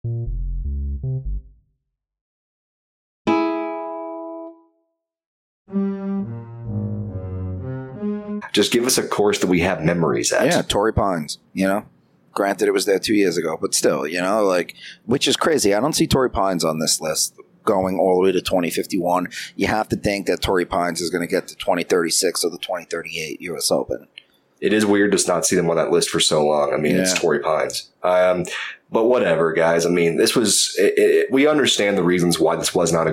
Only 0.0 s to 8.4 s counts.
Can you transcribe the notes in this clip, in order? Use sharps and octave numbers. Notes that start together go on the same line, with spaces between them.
A#2
F1
C#2
C3
G1
E4 G#4
G3
A#2
G#1
F#2
C3
G#3